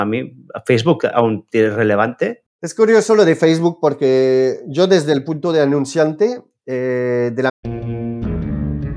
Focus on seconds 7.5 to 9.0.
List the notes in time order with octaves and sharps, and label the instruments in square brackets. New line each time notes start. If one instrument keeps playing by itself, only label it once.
[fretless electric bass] A#2
A#2
G#1 E2 G2 G#3
D2
A1 C#3